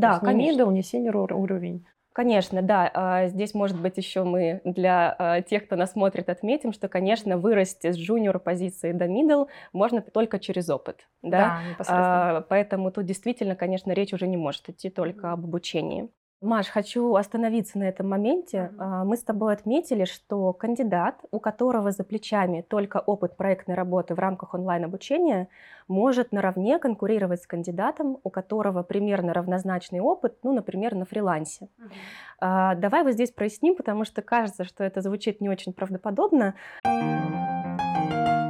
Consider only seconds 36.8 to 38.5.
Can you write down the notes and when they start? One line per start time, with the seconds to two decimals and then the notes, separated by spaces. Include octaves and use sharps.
36.85 A#3 G5
37.01 D#3
37.17 F2
37.32 F2
37.48 F2
37.64 F2
37.79 F2 G#5
37.95 D#3 G5
38.11 A#3 F5
38.26 D#3 F5